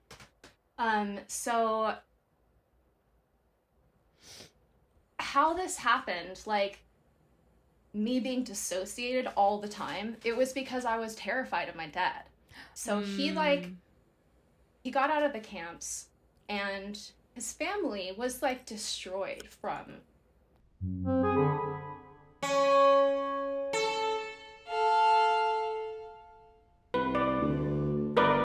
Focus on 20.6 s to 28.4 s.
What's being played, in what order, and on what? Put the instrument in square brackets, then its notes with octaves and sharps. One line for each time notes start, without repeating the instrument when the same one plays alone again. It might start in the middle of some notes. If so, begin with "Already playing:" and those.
[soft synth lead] F#2
[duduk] C4
[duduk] G#4 [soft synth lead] D#6
[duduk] D3 [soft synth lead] B5
[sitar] C#4
A4
[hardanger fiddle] A4 F5
[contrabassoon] C2 [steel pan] B4
[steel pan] D5
[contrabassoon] D2
[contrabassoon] G1 [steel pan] A#4 B4 D5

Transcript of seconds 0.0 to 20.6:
Um, so how this happened, like me being dissociated all the time, it was because I was terrified of my dad. So he like he got out of the camps and his family was like destroyed from